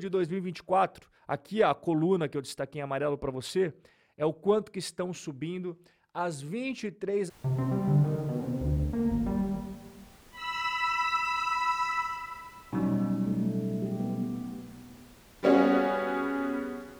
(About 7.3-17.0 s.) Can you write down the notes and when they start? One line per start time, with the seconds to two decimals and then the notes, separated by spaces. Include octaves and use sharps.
7.44 C3
7.58 C4
7.71 G3
7.88 D3
8.04 D#3
8.29 B2
8.42 C3
8.61 D2
8.93 A#3
9.10 G#1
9.26 G3
10.31 B5 E6
12.73 B2 F#3 G3 C#4 D#4
13.26 A3
13.82 G4
14.00 B3
15.43 G3 B3 C#4 F#4 G#4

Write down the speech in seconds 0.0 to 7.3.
de 2024, aqui a coluna que eu destaquei em amarelo para você, é o quanto que estão subindo as 23